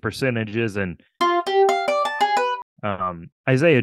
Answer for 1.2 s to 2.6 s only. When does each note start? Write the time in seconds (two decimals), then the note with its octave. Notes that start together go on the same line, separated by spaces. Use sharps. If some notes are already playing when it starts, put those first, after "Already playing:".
1.21 F4
1.47 G4
1.69 F5
1.88 D5
2.05 A5
2.21 G#4
2.37 B4